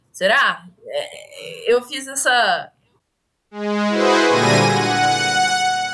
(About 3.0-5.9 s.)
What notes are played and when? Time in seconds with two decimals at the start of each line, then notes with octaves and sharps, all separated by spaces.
3.51 G#3
3.89 E4 F#4 G#4 B4 C5
4.28 A#2 D3 G3 G#5 A#6 D#7
4.67 F#5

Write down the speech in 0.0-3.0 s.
Será? É, eu fiz essa,